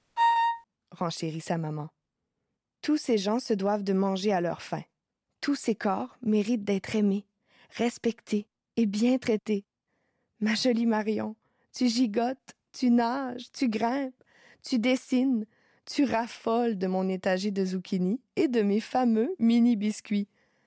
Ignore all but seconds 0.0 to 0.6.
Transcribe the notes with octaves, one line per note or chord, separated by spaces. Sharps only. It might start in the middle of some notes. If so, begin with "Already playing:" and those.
A#5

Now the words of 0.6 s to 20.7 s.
renchérit sa maman. Tous ces gens se doivent de manger à leur faim. Tous ces corps méritent d'être aimés, respectés et bien traités. Ma jolie Marion, tu gigotes, tu nages, tu grimpes, tu dessines, tu raffoles de mon étagé de zucchini et de mes fameux mini biscuits.